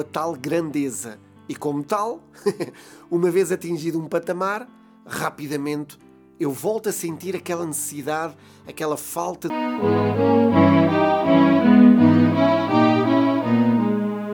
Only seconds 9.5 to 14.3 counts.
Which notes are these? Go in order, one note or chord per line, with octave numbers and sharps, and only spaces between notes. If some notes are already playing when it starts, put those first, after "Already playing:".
Already playing: B3 D#4
G#2 E3 G#3 B3
A#3 C#4
G2 E3 C#4 E4
D#4 G4
G2 E3 C#4 E4
G#3 B3
G#2 E3 B3 D#4
C#4 E4
A#2 D#4 G4
C#4 E4
A#2 B3 D#4
G#3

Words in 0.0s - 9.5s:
tal grandeza. E como tal, uma vez atingido um patamar, rapidamente eu volto a sentir aquela necessidade, aquela falta